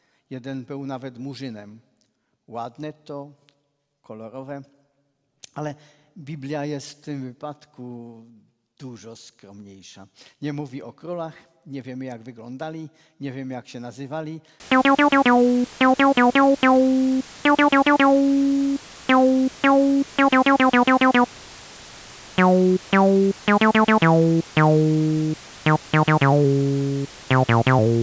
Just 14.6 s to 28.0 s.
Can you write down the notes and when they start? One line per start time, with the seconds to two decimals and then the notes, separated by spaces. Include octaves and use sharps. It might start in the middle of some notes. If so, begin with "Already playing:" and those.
14.71 C4
14.85 C#4
14.99 D4
15.12 C#4
15.26 B3
15.81 C4
15.99 C#4
16.17 B3
16.35 C#4
16.63 C4
17.45 D4
17.59 D4
17.72 C#4
17.86 D4
17.99 C#4
19.09 C4
19.64 C#4
20.19 C#4
20.32 C4
20.46 C#4
20.60 C4
20.73 B3
20.87 C4
21.01 C4
21.14 B3
22.38 F#3
22.93 G3
23.48 G#3
23.61 A3
23.75 A3
23.88 A3
24.02 E3
24.57 D#3
25.66 D#3
25.93 D#3
26.08 D#3
26.21 C#3
26.32 D3
26.44 C#3
27.31 C3
27.49 A#2
27.67 C3
27.78 A2
27.86 A#2